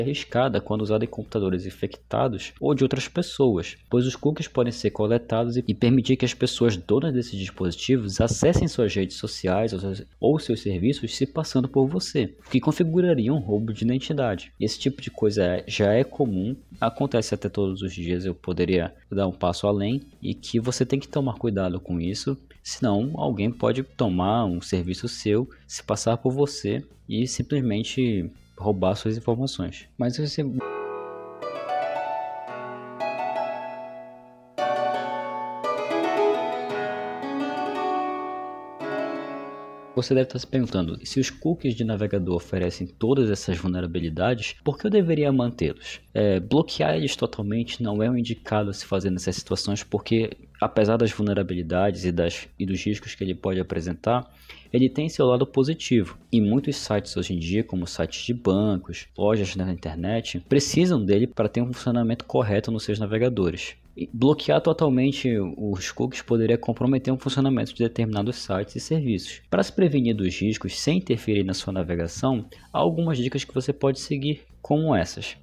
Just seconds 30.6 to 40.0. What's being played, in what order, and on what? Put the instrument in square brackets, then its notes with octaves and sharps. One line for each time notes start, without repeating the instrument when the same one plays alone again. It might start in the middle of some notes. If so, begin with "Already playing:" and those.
Already playing: [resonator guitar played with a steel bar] A2 F#3 A3 G#4 B4
B4 D5
C#5 E5
D5 F#5
E5 G#5
F#5 A5
B2 G#3
E5 G#5
F#5 A5
E5 G#5
B2 A3 D5 F#5
D5 F#5
A4 C#5
B4 D5
G#4 B4
E4 G#4
F#4 A4
E4 G#4
B3
B3
A2 E3 G#3 B3
C#4
B3 D4
F#4
G#4
D4 F#4
D3 G#3 C#4 E4
F#4
C#4 E4
C#4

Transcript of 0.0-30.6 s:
arriscada quando usada em computadores infectados ou de outras pessoas, pois os cookies podem ser coletados e permitir que as pessoas donas desses dispositivos acessem suas redes sociais ou seus serviços se passando por você, o que configuraria um roubo de identidade. Esse tipo de coisa é, já é comum, acontece até todos os dias, eu poderia dar um passo além e que você tem que tomar cuidado com isso, senão alguém pode tomar um serviço seu, se passar por você e simplesmente roubar suas informações. Mas você,